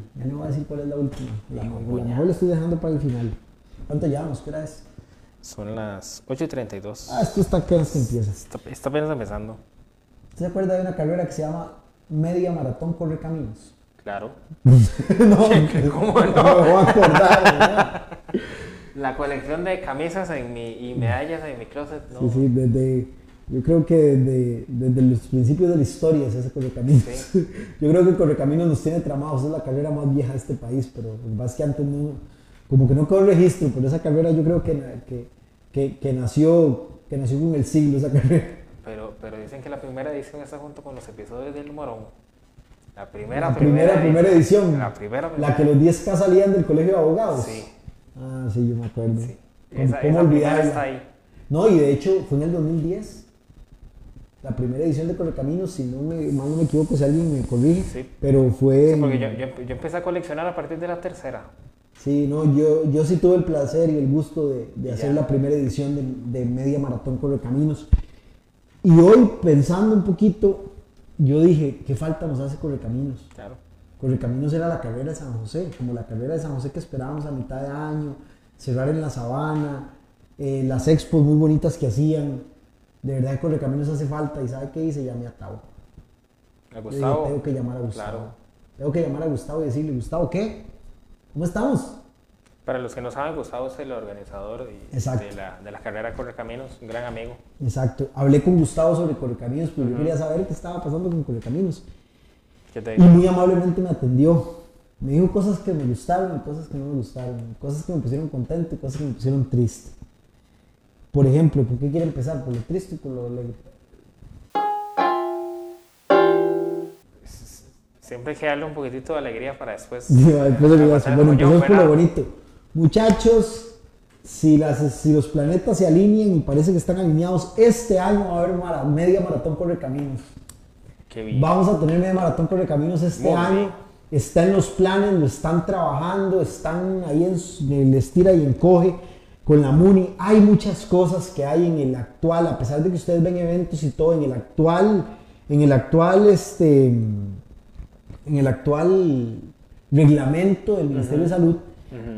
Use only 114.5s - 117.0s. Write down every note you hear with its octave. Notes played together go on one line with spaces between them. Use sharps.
G#4
F4 E5 G5 G#5
E3 F4 G4 D5